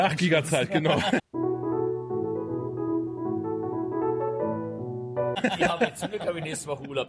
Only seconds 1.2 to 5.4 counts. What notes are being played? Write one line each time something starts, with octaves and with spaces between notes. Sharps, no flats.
B2 E4
F#4
F#4
E4 G#4
B2 F#4 A4
A2 E3 F#4 A4
F#4 A4
G#4 B4
B2 E4 G#4
E4
F#4
E4 G#4
B2 E4
F#4
E4
A2 E3 F#4
F#4 A4
B2 F#4
E4
F#4
E4 G#4
B2 F#4 A4
A4 C#5
A2 E3 B4 D5
B2
B2 B4 D5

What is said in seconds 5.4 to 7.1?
Die haben wir zum Glück habe ich nächste Woche Urlaub.